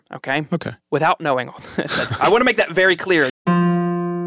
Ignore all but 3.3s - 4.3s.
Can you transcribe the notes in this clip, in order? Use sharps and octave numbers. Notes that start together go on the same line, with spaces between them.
F3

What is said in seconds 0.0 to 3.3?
Okay. Okay. Without knowing all this, I want to make that very clear.